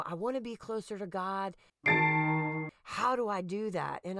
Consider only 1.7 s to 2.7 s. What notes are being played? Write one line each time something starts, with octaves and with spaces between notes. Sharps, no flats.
D#3 A5 A6 C7 D7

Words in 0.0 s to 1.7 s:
I want to be closer to God.